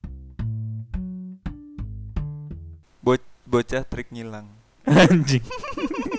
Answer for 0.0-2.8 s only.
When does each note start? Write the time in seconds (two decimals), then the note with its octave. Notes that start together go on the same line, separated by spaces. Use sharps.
0.04 C2
0.39 A2
0.94 F#3
1.46 D4
1.78 G#1
2.16 D3
2.51 E2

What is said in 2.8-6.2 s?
bo- bocah trik ngilang. anjing